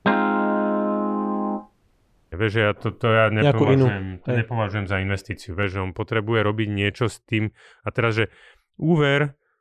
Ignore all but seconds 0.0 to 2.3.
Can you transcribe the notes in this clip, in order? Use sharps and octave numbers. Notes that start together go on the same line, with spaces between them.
G#3 C4 D#4 F4